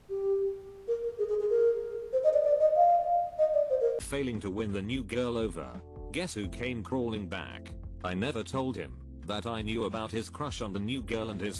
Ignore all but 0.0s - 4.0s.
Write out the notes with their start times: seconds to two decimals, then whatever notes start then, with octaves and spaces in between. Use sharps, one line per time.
0.09 G4
0.88 A#4
1.03 A#4
1.19 G#4
1.29 G#4
1.40 G#4
1.50 A#4
2.13 C5
2.24 D#5
2.33 D5
2.44 D5
2.60 D#5
2.76 F5
3.39 D#5
3.54 D5
3.70 C5
3.81 A#4